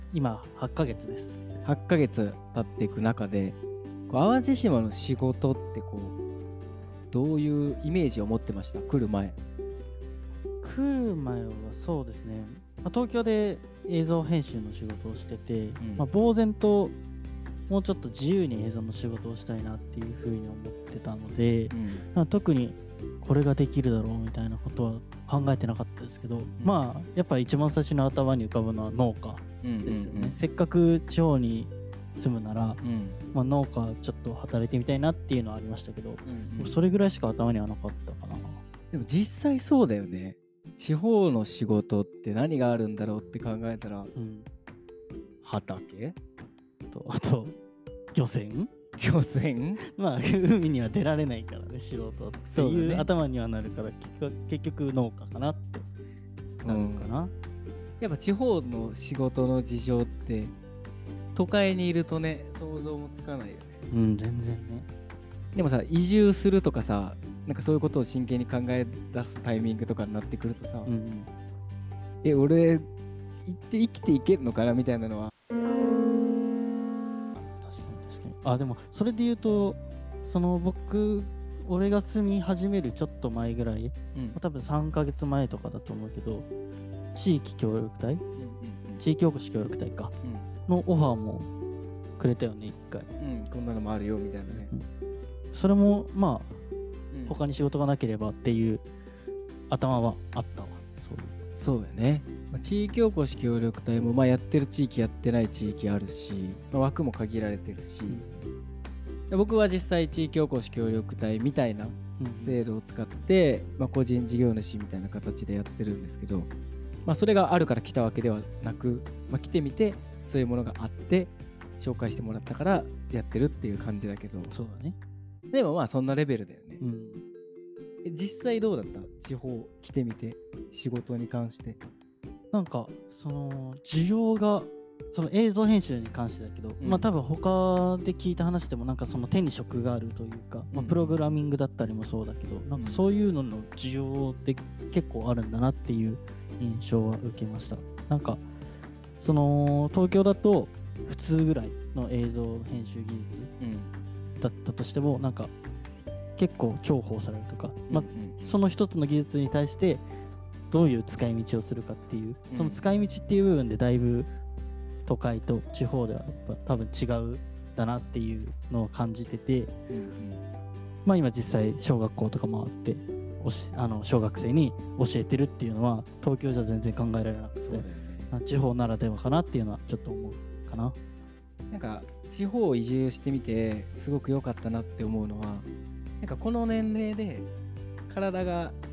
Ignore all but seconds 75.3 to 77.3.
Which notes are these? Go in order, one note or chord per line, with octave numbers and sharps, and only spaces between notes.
A#3
A#3
C4
A3